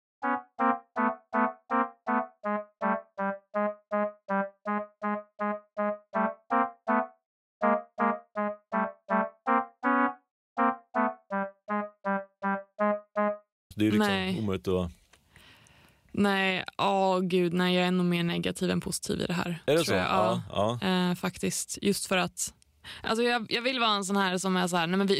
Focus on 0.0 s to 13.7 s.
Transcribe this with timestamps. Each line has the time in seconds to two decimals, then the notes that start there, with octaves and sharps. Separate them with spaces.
0.23 B3 C#4
0.59 A#3 C4
0.96 A3 B3
1.33 A3 B3
1.70 A#3 C4
2.07 A3 B3
2.45 G#3
2.82 G3 A3
3.18 G3
3.55 G#3
3.92 G#3
4.29 G3
4.66 G#3
5.03 G#3
5.40 G#3
5.78 G#3
6.14 G3 A3
6.51 A#3 C4
6.88 A3 B3
7.62 G#3 A#3
7.99 G#3 A#3
8.36 G#3
8.72 G3 A3
9.09 G3 A3
9.47 A#3 C4
9.83 B3 C#4
10.58 A#3 C4
10.95 A3 B3
11.31 G3
11.69 G#3
12.05 G3
12.43 G3
12.80 G#3
13.16 G#3